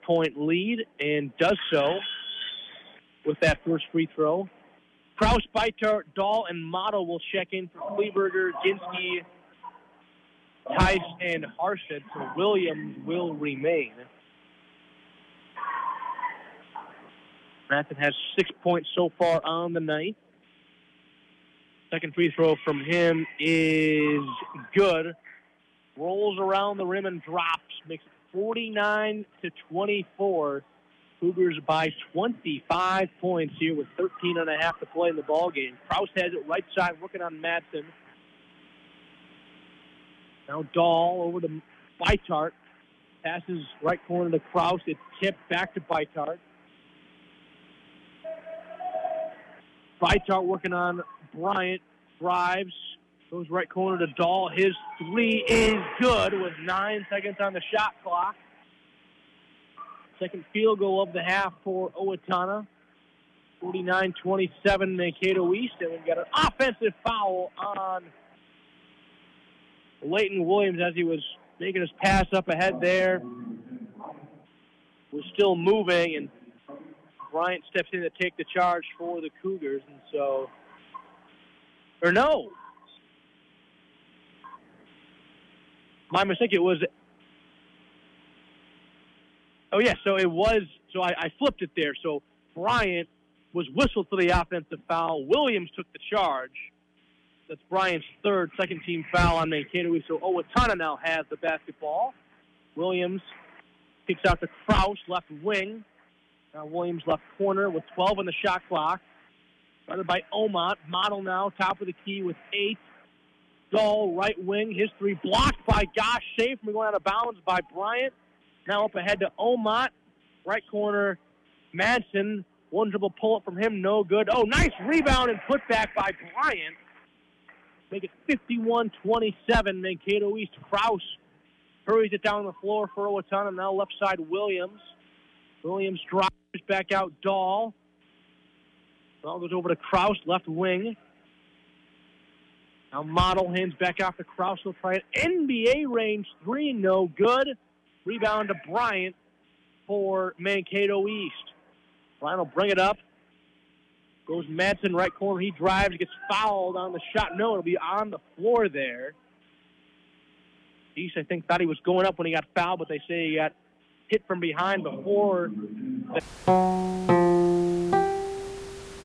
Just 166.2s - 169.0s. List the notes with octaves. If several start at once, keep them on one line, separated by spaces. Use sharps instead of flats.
F#3
F3
G4